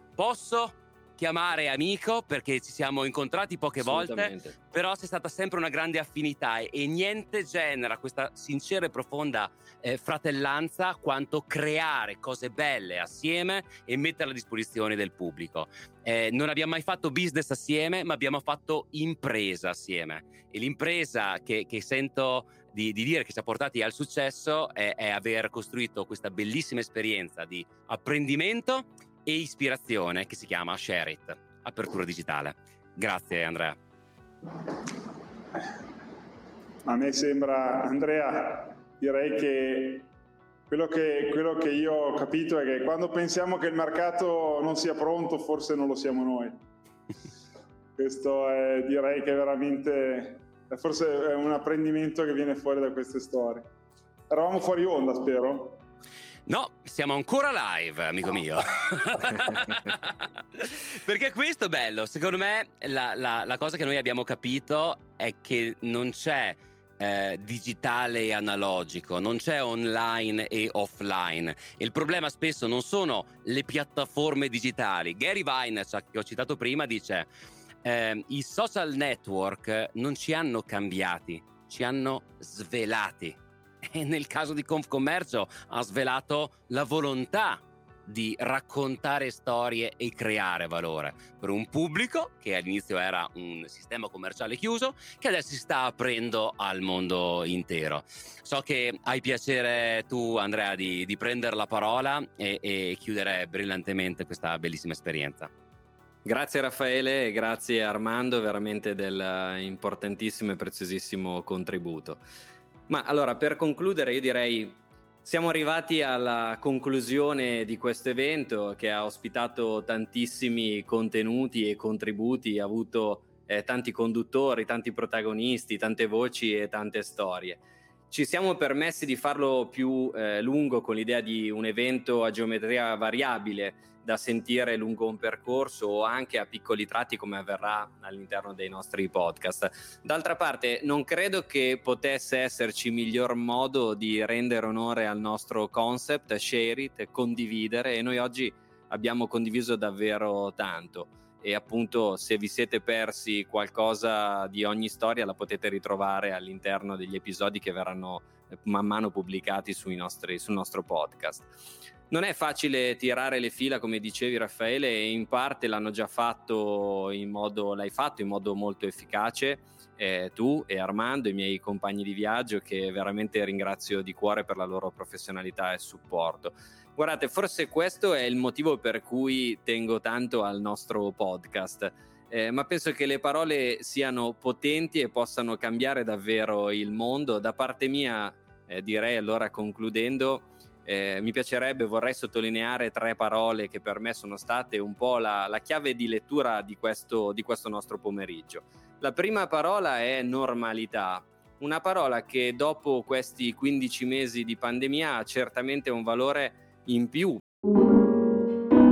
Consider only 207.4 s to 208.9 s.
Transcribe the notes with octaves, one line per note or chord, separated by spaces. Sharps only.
G#3
G3 A#3
A#3 C#4
B3 D#4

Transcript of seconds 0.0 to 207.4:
posso chiamare amico perché ci siamo incontrati poche volte, però c'è stata sempre una grande affinità e, e niente genera questa sincera e profonda eh, fratellanza quanto creare cose belle assieme e metterle a disposizione del pubblico. Eh, non abbiamo mai fatto business assieme, ma abbiamo fatto impresa assieme e l'impresa che, che sento di, di, dire che ci ha portati al successo è, è aver costruito questa bellissima esperienza di apprendimento e ispirazione che si chiama Share It, apertura digitale. Grazie Andrea. A me sembra, Andrea, direi che quello, che quello che io ho capito è che quando pensiamo che il mercato non sia pronto, forse non lo siamo noi. Questo è, direi che è veramente, forse è un apprendimento che viene fuori da queste storie. Eravamo fuori onda, spero. No, siamo ancora live, amico mio. Perché questo è bello. Secondo me la, la, la, cosa che noi abbiamo capito è che non c'è eh, digitale e analogico, non c'è online e offline. Il problema spesso non sono le piattaforme digitali. Gary Vaynerchuk, che ho citato prima, dice eh, i social network non ci hanno cambiati, ci hanno svelati e nel caso di Confcommercio ha svelato la volontà di raccontare storie e creare valore per un pubblico che all'inizio era un sistema commerciale chiuso che adesso si sta aprendo al mondo intero. So che hai piacere tu Andrea di, di prendere la parola e, e chiudere brillantemente questa bellissima esperienza. Grazie Raffaele e grazie Armando veramente del importantissimo e preziosissimo contributo. Ma allora per concludere io direi siamo arrivati alla conclusione di questo evento che ha ospitato tantissimi contenuti e contributi, ha avuto eh, tanti conduttori, tanti protagonisti, tante voci e tante storie. Ci siamo permessi di farlo più eh, lungo con l'idea di un evento a geometria variabile da sentire lungo un percorso o anche a piccoli tratti come avverrà all'interno dei nostri podcast. D'altra parte non credo che potesse esserci miglior modo di rendere onore al nostro concept, share it, condividere e noi oggi abbiamo condiviso davvero tanto e appunto se vi siete persi qualcosa di ogni storia la potete ritrovare all'interno degli episodi che verranno eh, man mano pubblicati nostri, sul nostro podcast. Non è facile tirare le fila, come dicevi Raffaele, e in parte l'hanno già fatto in modo, l'hai fatto in modo molto efficace. Eh, tu e Armando, i miei compagni di viaggio, che veramente ringrazio di cuore per la loro professionalità e supporto. Guardate, forse questo è il motivo per cui tengo tanto al nostro podcast. Eh, ma penso che le parole siano potenti e possano cambiare davvero il mondo. Da parte mia, eh, direi allora concludendo, eh, mi piacerebbe, vorrei sottolineare tre parole che per me sono state un po' la, la chiave di lettura di questo, di questo nostro pomeriggio. La prima parola è normalità, una parola che dopo questi 15 mesi di pandemia ha certamente un valore in più